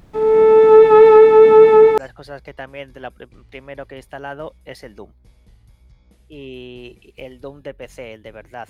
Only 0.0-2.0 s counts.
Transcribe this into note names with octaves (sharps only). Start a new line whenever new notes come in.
A4